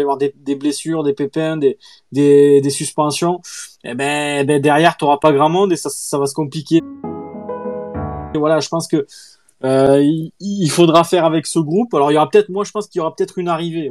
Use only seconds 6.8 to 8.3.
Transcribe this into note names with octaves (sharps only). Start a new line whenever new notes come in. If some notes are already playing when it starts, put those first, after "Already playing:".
Already playing: C#4
E3 G#4
G#3
B4
G#3
D2